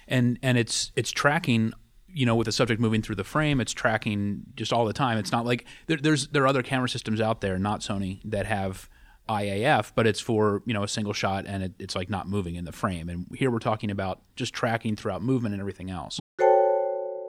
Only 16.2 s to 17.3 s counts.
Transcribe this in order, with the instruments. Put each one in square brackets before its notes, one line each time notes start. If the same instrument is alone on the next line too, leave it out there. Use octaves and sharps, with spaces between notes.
[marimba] F#4 A4 C5 C#5 G5 A5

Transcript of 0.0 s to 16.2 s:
And and it's it's tracking you know, with the subject moving through the frame, it's tracking just all the time. It's not like there, there's there are other camera systems out there, not Sony, that have Eye AF, but it's for you know a single shot and it, it's like not moving in the frame. And here we're talking about just tracking throughout movement and everything else.